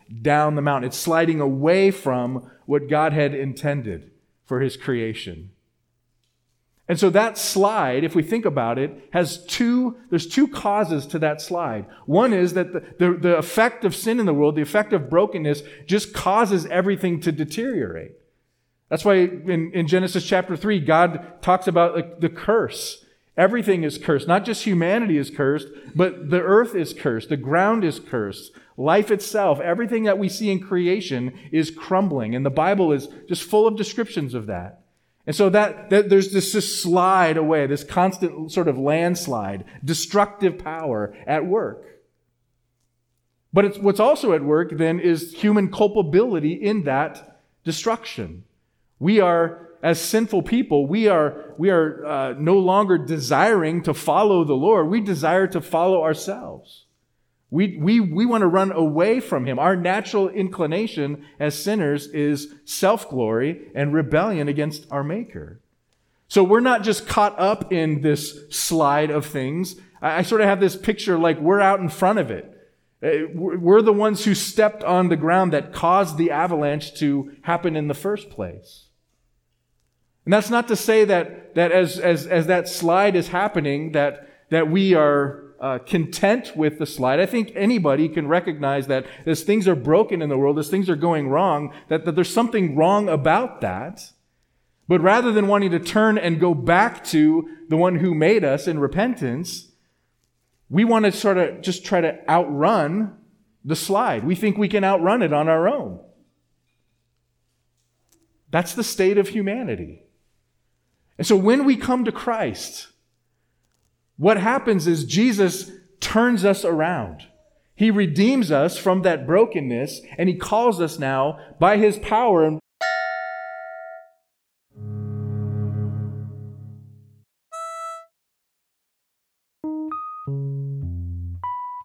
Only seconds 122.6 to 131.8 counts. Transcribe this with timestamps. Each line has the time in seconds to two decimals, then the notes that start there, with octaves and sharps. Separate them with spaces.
122.81 E5 F#5 F6 A6 A#6
124.75 G#2 C#3
127.53 E5
129.64 D#4
129.92 D#6
130.27 C#3
130.83 F2
131.44 B5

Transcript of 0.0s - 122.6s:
down the mountain. It's sliding away from what God had intended for his creation. And so that slide, if we think about it, has two, there's two causes to that slide. One is that the, the, the, effect of sin in the world, the effect of brokenness, just causes everything to deteriorate. That's why in, in Genesis chapter 3, God talks about like, the curse Everything is cursed. Not just humanity is cursed, but the earth is cursed. The ground is cursed. Life itself, everything that we see in creation is crumbling. And the Bible is just full of descriptions of that. And so that, that there's this, this slide away, this constant sort of landslide, destructive power at work. But it's what's also at work then is human culpability in that destruction. We are as sinful people, we are, we are uh, no longer desiring to follow the Lord. We desire to follow ourselves. We, we, we want to run away from Him. Our natural inclination as sinners is self glory and rebellion against our Maker. So we're not just caught up in this slide of things. I, I sort of have this picture like we're out in front of it. Uh, we're the ones who stepped on the ground that caused the avalanche to happen in the first place. And that's not to say that, that as, as, as that slide is happening, that, that we are uh, content with the slide. I think anybody can recognize that as things are broken in the world, as things are going wrong, that, that there's something wrong about that. But rather than wanting to turn and go back to the one who made us in repentance, we want to sort of just try to outrun the slide. We think we can outrun it on our own. That's the state of humanity. And so when we come to Christ, what happens is Jesus turns us around. He redeems us from that brokenness and he calls us now by his power and,